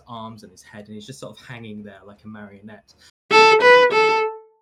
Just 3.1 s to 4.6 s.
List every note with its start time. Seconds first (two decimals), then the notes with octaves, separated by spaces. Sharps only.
3.31 A4
3.62 B4
3.92 A4